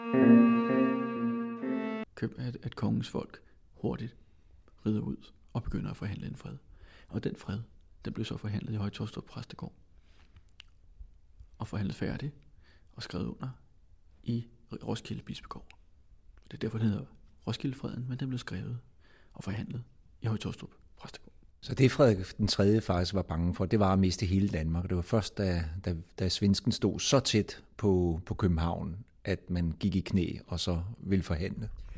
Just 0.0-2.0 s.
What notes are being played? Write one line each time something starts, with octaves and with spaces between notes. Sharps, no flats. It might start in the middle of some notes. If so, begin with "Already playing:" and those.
Already playing: A#3
C3
A#2
C3
A#2
C3 A3